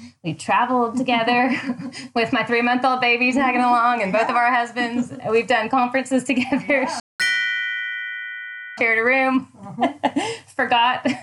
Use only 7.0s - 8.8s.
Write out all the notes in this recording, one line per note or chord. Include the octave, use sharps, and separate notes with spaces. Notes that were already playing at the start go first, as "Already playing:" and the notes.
F#6 A#6 B6 D7 G7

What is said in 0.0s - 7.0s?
We've traveled together with my three month old baby tagging along and both of our husbands. We've done conferences together, yeah.